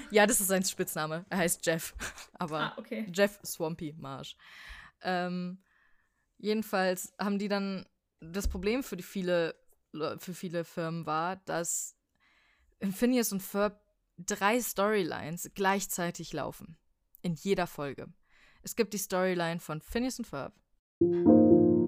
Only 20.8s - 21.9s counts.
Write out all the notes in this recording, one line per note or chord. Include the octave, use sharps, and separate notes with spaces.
F3
A#3 D#4 C5
F3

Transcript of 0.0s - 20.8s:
Ja, das ist sein Spitzname. Er heißt Jeff. Aber ah, okay. Jeff Swampy Marsh. Ähm, jedenfalls haben die dann das Problem für die viele, für viele Firmen war, dass Phineas und Ferb drei Storylines gleichzeitig laufen. In jeder Folge. Es gibt die Storyline von Phineas und Ferb,